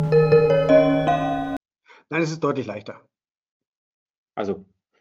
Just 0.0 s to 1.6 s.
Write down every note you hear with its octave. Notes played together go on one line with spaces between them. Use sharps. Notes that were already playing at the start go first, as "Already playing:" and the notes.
Already playing: D#3
A#4
D#3 A#4
C#5
C#4 D#5
C#4 F5